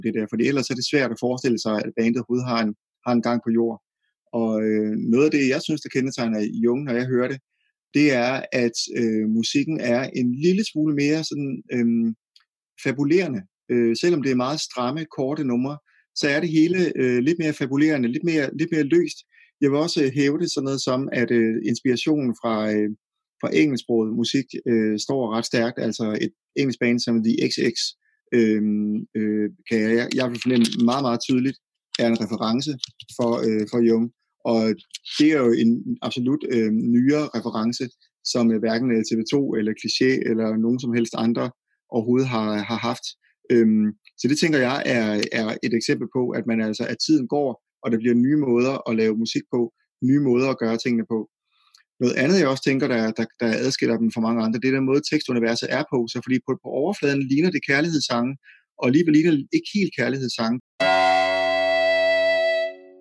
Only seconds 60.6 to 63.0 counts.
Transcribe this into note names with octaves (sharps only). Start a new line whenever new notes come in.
F#2 E5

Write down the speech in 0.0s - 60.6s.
om det der, for ellers er det svært at forestille sig, at bandet overhovedet har en, har en gang på jord. Og øh, noget af det, jeg synes, der kendetegner Jung, når jeg hører det, det er, at øh, musikken er en lille smule mere sådan øh, fabulerende. Øh, selvom det er meget stramme, korte numre, så er det hele øh, lidt mere fabulerende, lidt mere, lidt mere løst. Jeg vil også øh, hæve det sådan noget som, at øh, inspirationen fra, øh, fra engelsksproget musik øh, står ret stærkt. Altså et engelsk band som The XX, øh, øh, kan jeg, jeg vil fornemme meget, meget tydeligt, er en reference for, øh, for Jung. Og det er jo en absolut øh, nyere reference, som øh, hverken øh, TV2 eller Cliché eller nogen som helst andre overhovedet har, har haft. Øhm, så det tænker jeg er, er et eksempel på, at man altså, at tiden går, og der bliver nye måder at lave musik på, nye måder at gøre tingene på. Noget andet, jeg også tænker, der, der, der adskiller dem fra mange andre, det er den måde, tekstuniverset er på. Så fordi på, på overfladen ligner det kærlighedssange, og alligevel ligner det ikke helt kærlighedssange.